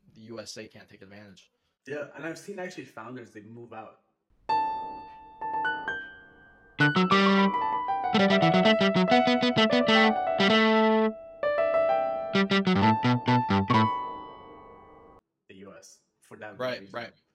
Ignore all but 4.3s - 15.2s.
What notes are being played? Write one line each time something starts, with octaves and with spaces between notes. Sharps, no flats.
A5
A5
A5
F#6
G6
D3 F#6
F#3 E6
G3 D6
C#6
B5
B5
A5
B5
G5
F#5
A3
G3 D5
G3 E5
E3 F#5
F#3 E5
A3 E5
G3
F#3
E5
B3 F#5
B3
B3
A3 E5
D5
B3
D5
A3
G5
F#5
F#5
E5
G3 E5
A3 E5
D5
E5
E5
G5
G3
G3
F#3
G2
A2 A5
B2
B2 A5
G2
B2 C#6
A2 B5